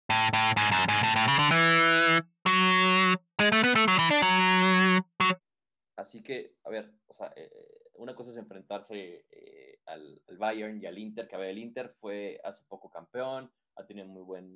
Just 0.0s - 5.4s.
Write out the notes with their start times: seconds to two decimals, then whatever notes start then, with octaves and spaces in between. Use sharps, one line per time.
0.10 A2
0.33 A2
0.57 G#2
0.72 F#2
0.88 G#2
1.03 A2
1.16 A2
1.28 C#3
1.39 D3
1.51 E3
2.46 F#3
3.40 G#3
3.52 A3
3.64 B3
3.75 A3
3.88 F#3
3.99 E3
4.11 D4
4.22 F#3
5.20 F#3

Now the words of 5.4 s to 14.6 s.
así que, a ver, o sea, eh, una cosa es enfrentarse eh, al, Bayern y al Inter, que a ver, el Inter fue hace poco campeón, ha tenido muy, buen,